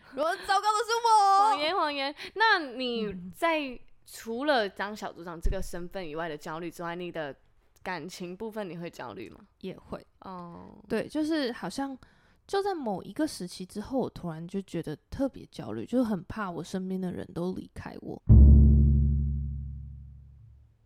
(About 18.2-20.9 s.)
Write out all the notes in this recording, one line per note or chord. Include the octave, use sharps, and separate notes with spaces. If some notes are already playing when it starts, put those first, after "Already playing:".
C#2 A2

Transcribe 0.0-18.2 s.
我糟糕的是我，谎言谎言。那你在除了当小组长这个身份以外的焦虑之外，你的感情部分你会焦虑吗？也会哦。Oh. 对，就是好像就在某一个时期之后，我突然就觉得特别焦虑，就是很怕我身边的人都离开我。